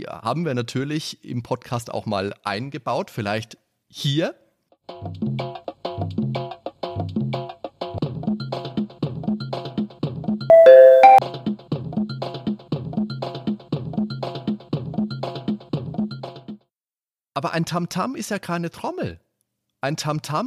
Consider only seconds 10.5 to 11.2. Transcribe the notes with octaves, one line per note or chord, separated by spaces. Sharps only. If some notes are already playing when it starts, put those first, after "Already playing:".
Already playing: E5
C5
G5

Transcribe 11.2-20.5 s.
Aber ein Tamtam -Tam ist ja keine Trommel. Ein Tamtam